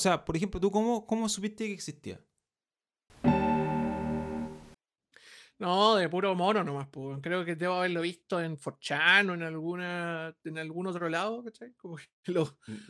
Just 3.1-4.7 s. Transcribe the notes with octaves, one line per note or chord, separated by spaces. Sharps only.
D#2 G3 A5